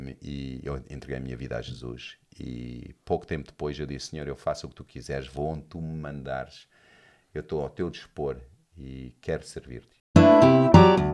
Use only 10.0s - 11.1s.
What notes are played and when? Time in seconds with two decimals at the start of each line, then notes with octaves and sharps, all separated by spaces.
10.16 A3 A#3 D4 E4 B4
10.42 C3 C4 E4 G4
10.74 F3 F#3 G4 D5 A#5
10.97 D2